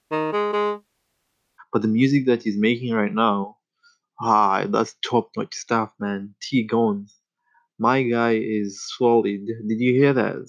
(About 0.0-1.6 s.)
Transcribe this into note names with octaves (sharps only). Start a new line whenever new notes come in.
D#3
G#3
G#3